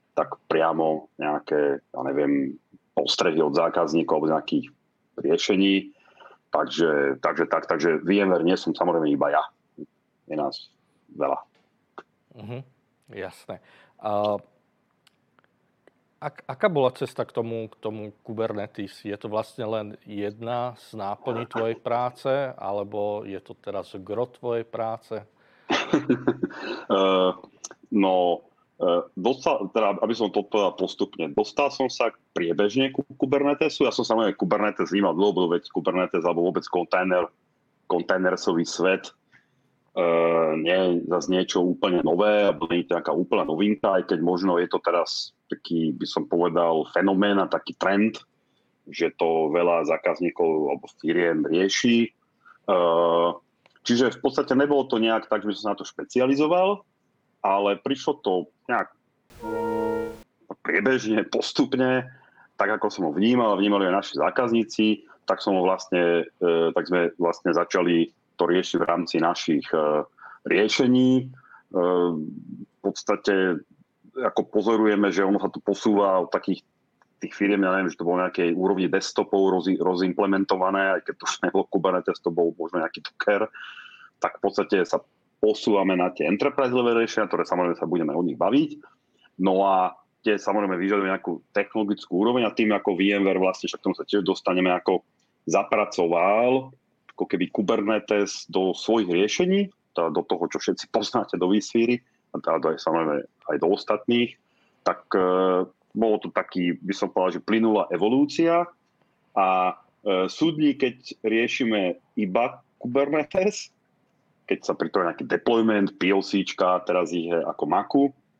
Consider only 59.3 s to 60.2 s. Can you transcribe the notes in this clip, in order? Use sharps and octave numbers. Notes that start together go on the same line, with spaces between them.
A2 A#4